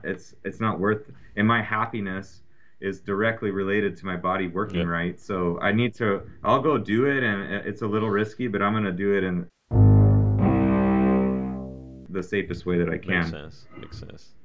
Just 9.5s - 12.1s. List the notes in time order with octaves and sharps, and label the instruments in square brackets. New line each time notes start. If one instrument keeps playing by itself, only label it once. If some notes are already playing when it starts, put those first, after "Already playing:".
[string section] G#1
C2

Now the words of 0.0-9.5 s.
It's it's not worth. And my happiness is directly related to my body working yep. right. So I need to. I'll go do it, and it's a little risky, but I'm gonna do it in